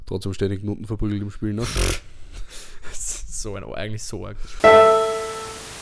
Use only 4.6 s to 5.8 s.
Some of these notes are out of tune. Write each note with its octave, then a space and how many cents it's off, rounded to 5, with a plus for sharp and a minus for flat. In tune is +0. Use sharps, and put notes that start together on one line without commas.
A4 +15 E5 +0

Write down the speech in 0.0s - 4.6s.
Trotzdem ständig Noten verprügelt im Spiel, ne? so ein, eigentlich so arg.